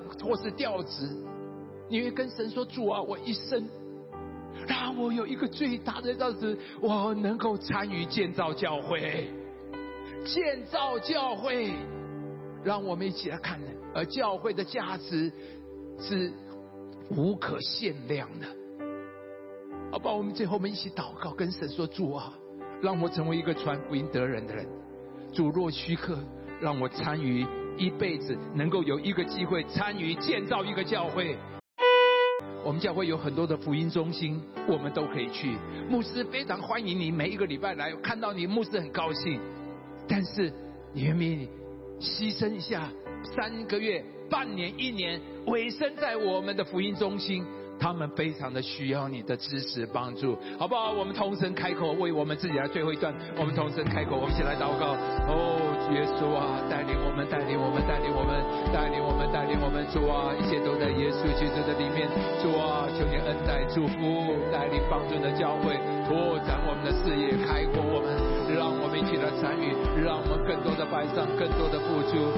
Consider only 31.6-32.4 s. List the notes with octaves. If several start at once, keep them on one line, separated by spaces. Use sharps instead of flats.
B4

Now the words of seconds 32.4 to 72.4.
我们教会有很多的福音中心，我们都可以去。牧师非常欢迎你每一个礼拜来，看到你牧师很高兴。但是你愿不愿意牺牲一下三个月、半年、一年，委身在我们的福音中心？他们非常的需要你的支持帮助，好不好？我们同声开口，为我们自己来最后一段，我们同声开口，我们一起来祷告。哦，耶稣啊，带领我们，带领我们，带领我们，带领我们，带领我们，主啊，一切都在耶稣基督的里面。主啊，求你恩待、祝福、带领、帮助的教会，拓展我们的视野，开阔我们，让我们一起来参与，让我们更多的摆上，更多的付出。